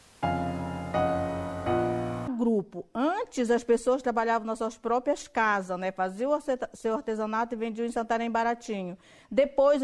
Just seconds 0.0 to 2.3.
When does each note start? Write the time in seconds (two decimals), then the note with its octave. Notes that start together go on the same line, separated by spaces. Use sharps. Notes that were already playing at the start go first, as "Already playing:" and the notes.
0.23 F1 F2 C#3 F5 G#5
0.94 F#1 F2 C#3 D#5 F#5
1.66 A#1 A#2 F3 B3 D#5 F#5